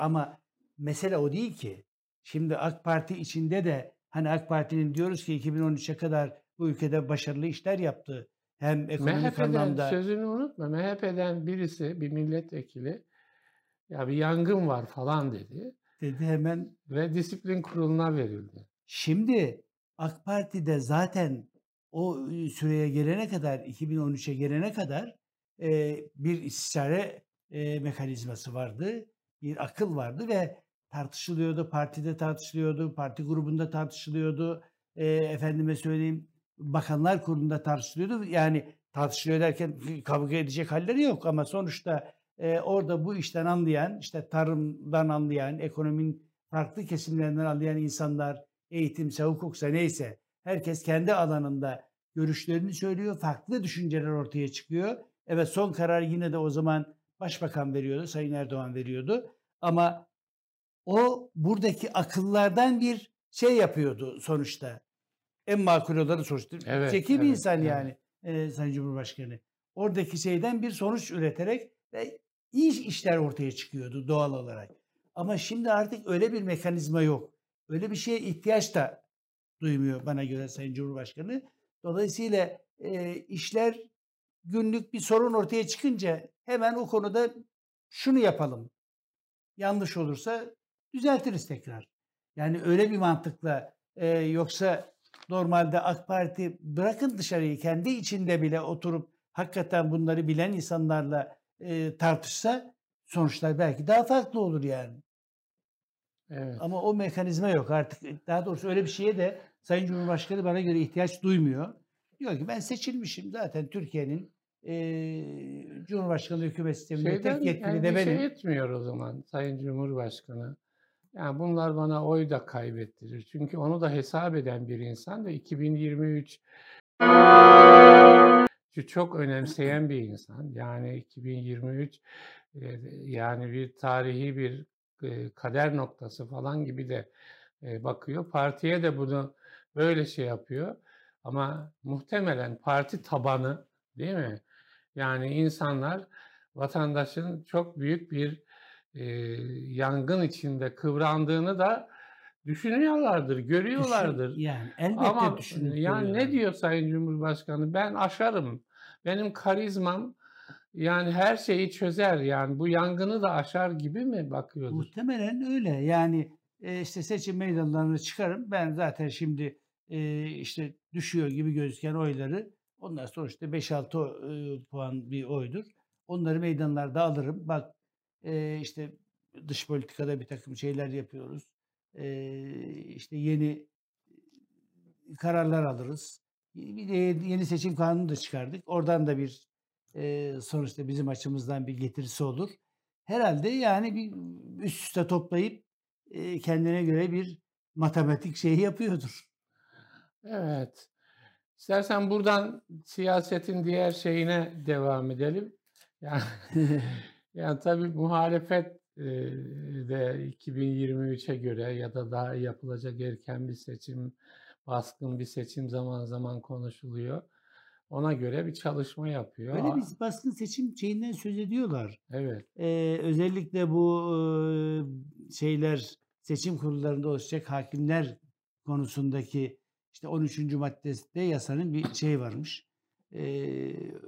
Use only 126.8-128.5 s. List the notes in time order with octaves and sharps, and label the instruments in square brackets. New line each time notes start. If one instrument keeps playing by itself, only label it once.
[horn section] F3 F#3 A#3 B3